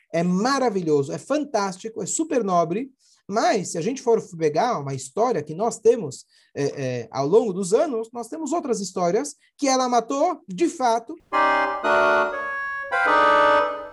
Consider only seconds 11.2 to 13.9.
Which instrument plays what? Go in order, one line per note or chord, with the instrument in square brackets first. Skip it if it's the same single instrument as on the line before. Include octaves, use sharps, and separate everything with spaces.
[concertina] C#4 D#4 G4 D5 G#5 C6
A3 D4 F#4 A#4 D#6 F#6
C#5
B4 C5 F5 G5 B5
D4 D#4 G#4 A4 B4 D5